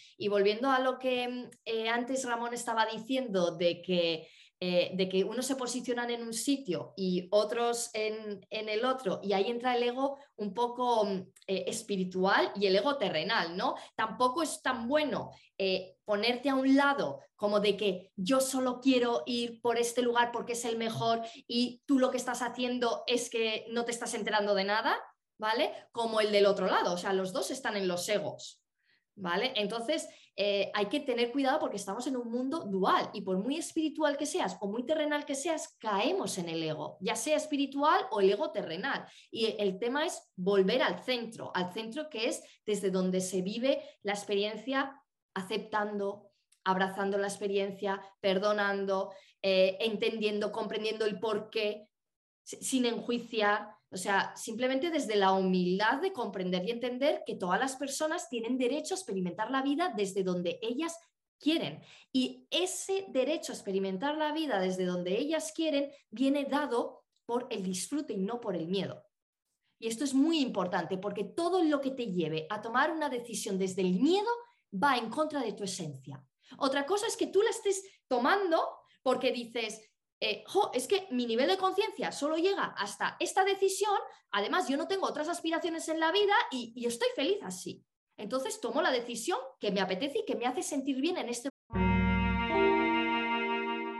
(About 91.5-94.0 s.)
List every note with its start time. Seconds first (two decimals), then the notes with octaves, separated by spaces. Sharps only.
91.73 C2 G#2 F#3 A#3
92.50 E4 G4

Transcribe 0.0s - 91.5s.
Y volviendo a lo que eh, antes Ramón estaba diciendo de que eh, de que unos se posicionan en un sitio y otros en, el otro, y ahí entra el ego un poco mm, eh, espiritual y el ego terrenal, ¿no? Tampoco es tan bueno eh, ponerte a un lado como de que yo solo quiero ir por este lugar porque es el mejor y tú lo que estás haciendo es que no te estás enterando de nada, ¿vale? Como el del otro lado, o sea, los dos están en los egos. ¿Vale? Entonces, eh, hay que tener cuidado porque estamos en un mundo dual y por muy espiritual que seas o muy terrenal que seas, caemos en el ego, ya sea espiritual o el ego terrenal. Y el tema es volver al centro, al centro que es desde donde se vive la experiencia aceptando, abrazando la experiencia, perdonando, eh, entendiendo, comprendiendo el porqué, sin enjuiciar, o sea, simplemente desde la humildad de comprender y entender que todas las personas tienen derecho a experimentar la vida desde donde ellas quieren. Y ese derecho a experimentar la vida desde donde ellas quieren viene dado por el disfrute y no por el miedo. Y esto es muy importante porque todo lo que te lleve a tomar una decisión desde el miedo va en contra de tu esencia. Otra cosa es que tú la estés tomando porque dices, eh, es que mi nivel de conciencia solo llega hasta esta decisión, además yo no tengo otras aspiraciones en la vida y, estoy feliz así. Entonces tomo la decisión que me apetece y que me hace sentir bien en este